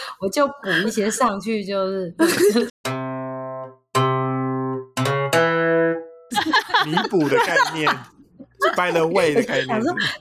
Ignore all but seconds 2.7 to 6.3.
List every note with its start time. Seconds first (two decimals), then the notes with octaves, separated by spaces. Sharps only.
2.85 C3
3.95 C3
4.97 C3
5.05 C#3
5.33 E3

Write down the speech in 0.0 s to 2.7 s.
我就补一些上去，就是